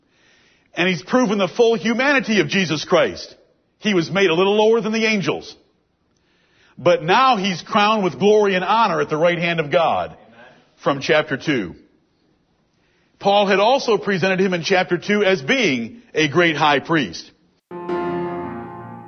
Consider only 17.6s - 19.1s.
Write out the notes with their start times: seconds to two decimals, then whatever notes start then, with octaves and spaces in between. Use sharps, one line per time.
17.71 F3
17.89 F2 F3 F4
18.07 C#3
18.25 F2
18.43 A#2
18.62 F3
18.80 A#2